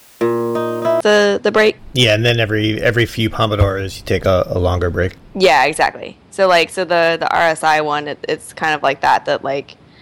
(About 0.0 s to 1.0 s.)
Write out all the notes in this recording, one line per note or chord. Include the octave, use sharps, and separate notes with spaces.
A#2
D#4
D#4 E4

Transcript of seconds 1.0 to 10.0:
the the break. Yeah, and then every every few Pomodoros you take a, a longer break. Yeah, exactly. So like so the the RSI one, it, it's kind of like that. That like